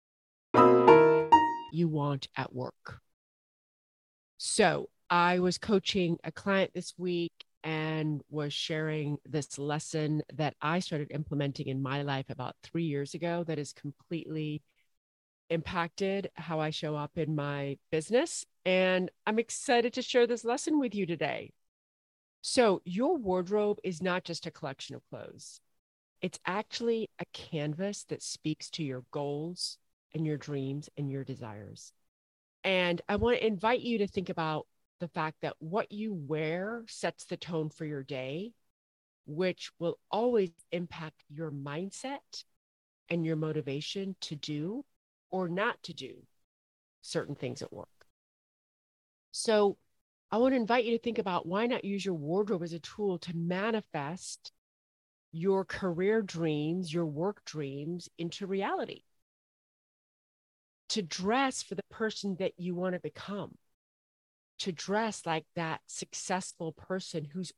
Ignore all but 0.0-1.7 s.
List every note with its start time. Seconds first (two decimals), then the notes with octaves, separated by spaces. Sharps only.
0.54 B2 A#3 C4 B5 D#6 E6
0.87 D#3 E4 A#4 A5
1.32 A#5